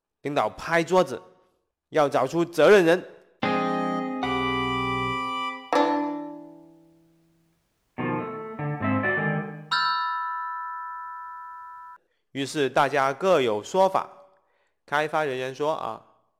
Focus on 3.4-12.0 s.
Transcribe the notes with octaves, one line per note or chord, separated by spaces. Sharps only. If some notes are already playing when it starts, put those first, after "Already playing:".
F3 G#3 C4 D4 G#4 D#5
B1 G4 F#5 B5 D6
E3 D4
B2 D#3 F3
A3
D3
G#2 C4 E5
F#4 D5
D3 D#3 G#3
B5 E6 F6 G6 A6